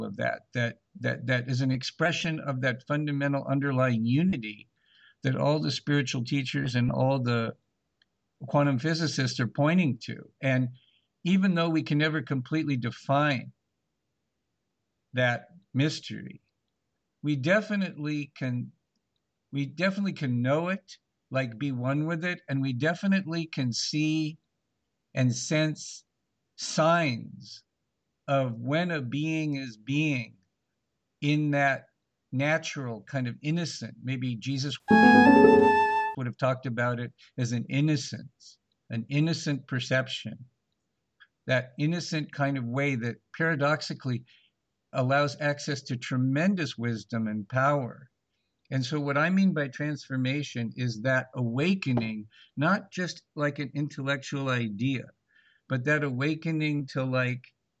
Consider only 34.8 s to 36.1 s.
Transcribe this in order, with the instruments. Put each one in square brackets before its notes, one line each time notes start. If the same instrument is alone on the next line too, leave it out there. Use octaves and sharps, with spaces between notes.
[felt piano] A3 [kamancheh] G#5
[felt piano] B3
B3
[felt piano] C#4 [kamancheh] A5
[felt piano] G#4
A4
G#4
[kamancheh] A5